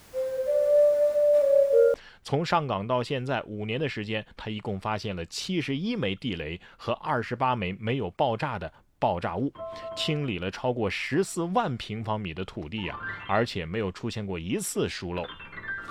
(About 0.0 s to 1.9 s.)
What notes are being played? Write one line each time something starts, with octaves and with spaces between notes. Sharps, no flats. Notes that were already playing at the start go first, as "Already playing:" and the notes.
C5
D5
D5
C#5
A#4